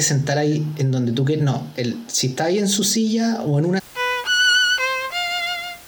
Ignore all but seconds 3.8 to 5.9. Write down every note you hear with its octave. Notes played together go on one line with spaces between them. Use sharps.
B4
F#6
C5
F5